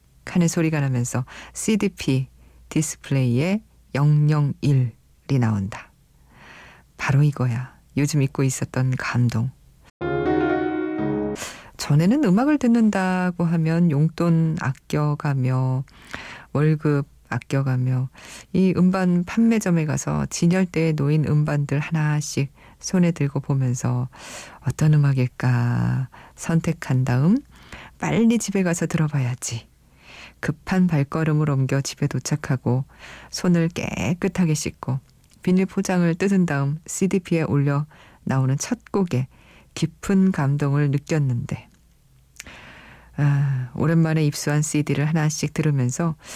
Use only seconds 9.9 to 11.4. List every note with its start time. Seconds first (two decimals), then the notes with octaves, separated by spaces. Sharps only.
10.01 D#2 C#3 F4
10.26 D#4 F#4
10.41 F4
10.49 D#4 F#4
10.98 C#2 C#3 D#4